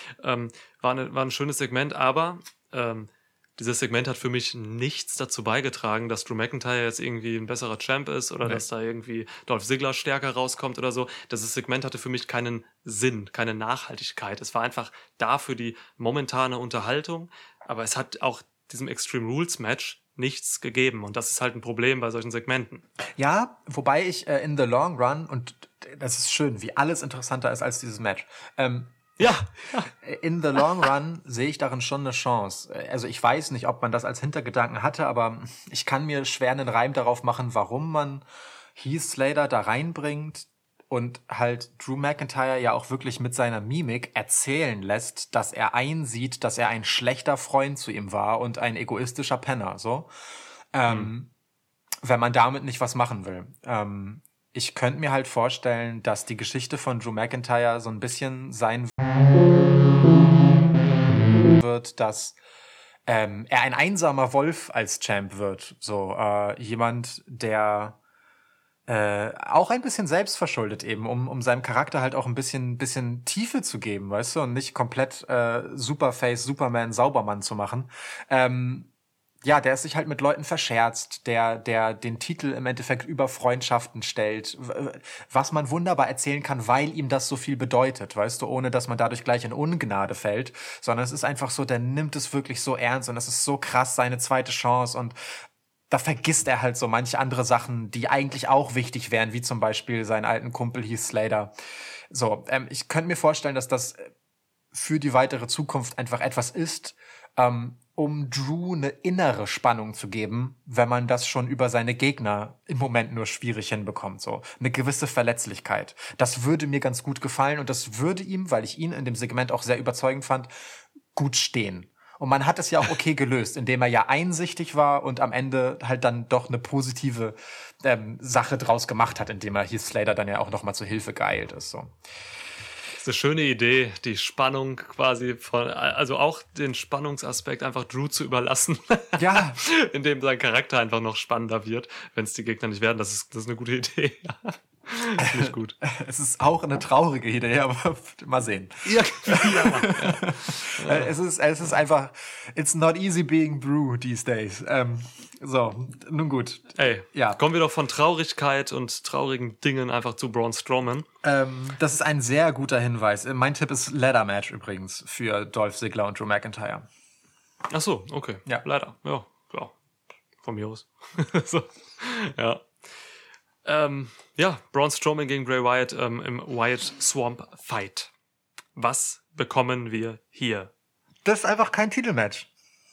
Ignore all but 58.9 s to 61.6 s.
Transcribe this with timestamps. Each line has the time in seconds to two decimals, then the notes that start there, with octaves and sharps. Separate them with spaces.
58.98 C3
59.16 C#3
59.34 F3
60.03 E3
60.74 C3
60.83 C#3
60.92 C3
61.09 A2
61.34 F3
61.44 A2 E3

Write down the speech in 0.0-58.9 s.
Ähm, war, eine, war ein schönes Segment, aber ähm, dieses Segment hat für mich nichts dazu beigetragen, dass Drew McIntyre jetzt irgendwie ein besserer Champ ist oder dass da irgendwie Dolph Ziggler stärker rauskommt oder so. Das Segment hatte für mich keinen Sinn, keine Nachhaltigkeit. Es war einfach da für die momentane Unterhaltung, aber es hat auch diesem Extreme Rules Match nichts gegeben und das ist halt ein Problem bei solchen Segmenten. Ja, wobei ich äh, in the long run, und das ist schön, wie alles interessanter ist als dieses Match. Ähm, Ja, in the long run sehe ich darin schon eine Chance. Also ich weiß nicht, ob man das als Hintergedanken hatte, aber ich kann mir schwer einen Reim darauf machen, warum man Heath Slater da reinbringt und halt Drew McIntyre ja auch wirklich mit seiner Mimik erzählen lässt, dass er einsieht, dass er ein schlechter Freund zu ihm war und ein egoistischer Penner, so. Ähm, wenn man damit nicht was machen will. Ähm, ich könnte mir halt vorstellen, dass die Geschichte von Drew McIntyre so ein bisschen sein